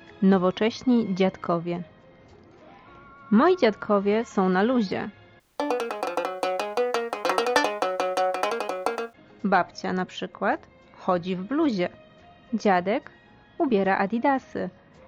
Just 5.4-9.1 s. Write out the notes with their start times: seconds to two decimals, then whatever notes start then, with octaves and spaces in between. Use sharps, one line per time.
5.60 D4
5.70 B3
5.80 A#3
5.91 G#3
6.03 F#3
6.07 F3
6.17 F3
6.25 F#3
6.43 F#3
6.59 G#3
6.77 B3
6.94 A#3
7.13 G#3
7.25 F3
7.29 F#3
7.38 A#3
7.46 B3
7.56 D4
7.64 G#3
7.82 F#3
8.00 F#3
8.17 F#3
8.34 F#3
8.43 G#3
8.51 A#3
8.60 G#3
8.69 F#3
8.86 A#3
8.98 A#3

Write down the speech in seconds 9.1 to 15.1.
Babcia na przykład chodzi w bluzie. Dziadek ubiera adidasy